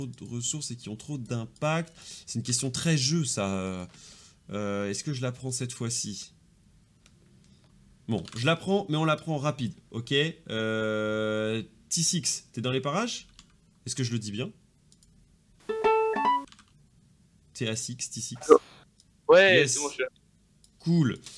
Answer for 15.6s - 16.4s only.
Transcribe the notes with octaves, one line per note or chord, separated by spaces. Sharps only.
A4
A4 A5
C#4 A5
B5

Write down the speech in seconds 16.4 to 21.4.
T6, T6 Ouais, c'est bon, je suis là. Cool.